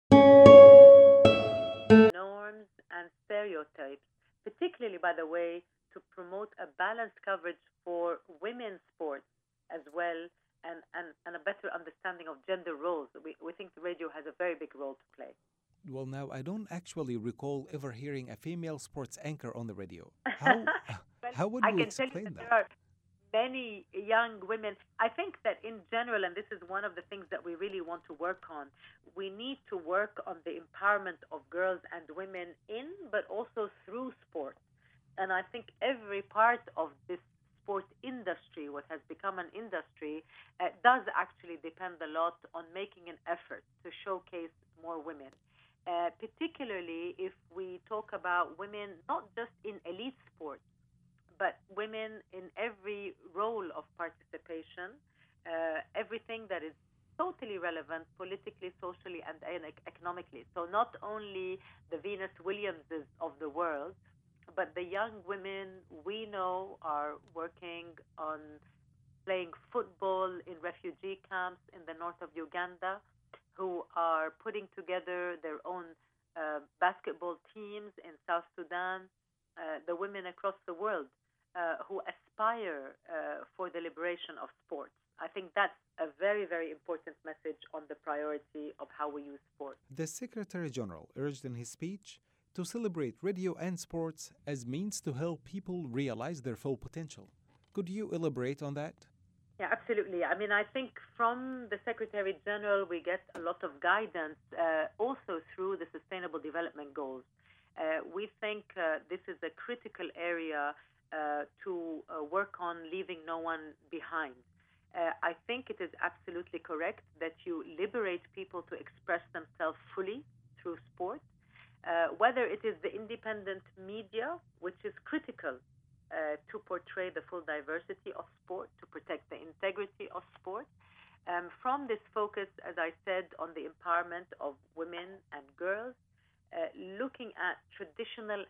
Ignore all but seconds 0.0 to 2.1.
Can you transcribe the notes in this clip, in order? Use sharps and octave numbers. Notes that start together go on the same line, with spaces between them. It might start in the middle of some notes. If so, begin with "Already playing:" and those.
C#4
C#5
E5
A3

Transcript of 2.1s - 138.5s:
norms and stereotypes, particularly, by the way, to promote a balanced coverage for women's sports as well and, and, and a better understanding of gender roles. We, we think the radio has a very big role to play. Well, now, I don't actually recall ever hearing a female sports anchor on the radio. How, uh, well, how would you explain that? that? There are many young women. I think that in general, and this is one of the things that we really want to work on, we need to work on the empowerment of girls and women in, but also through sport. And I think every part of this what has become an industry, uh, does actually depend a lot on making an effort to showcase more women. Uh, particularly if we talk about women not just in elite sports, but women in every role of participation, uh, everything that is totally relevant politically, socially, and economically. So not only the Venus Williamses of the world, but the young women we know are working on playing football in refugee camps in the north of Uganda, who are putting together their own uh, basketball teams in South Sudan, uh, the women across the world uh, who aspire uh, for the liberation of sports. I think that's a very, very important message on the priority of how we use sport. The Secretary General urged in his speech to celebrate radio and sports as means to help people realize their full potential. Could you elaborate on that? Yeah, absolutely. I mean, I think from the Secretary General, we get a lot of guidance uh, also through the Sustainable Development Goals. Uh, we think uh, this is a critical area uh, to uh, work on leaving no one behind. Uh, I think it is absolutely correct that you liberate people to express themselves fully through sport uh, whether it is the independent media, which is critical uh, to portray the full diversity of sport, to protect the integrity of sport. Um, from this focus, as I said, on the empowerment of women and girls, uh, looking at traditional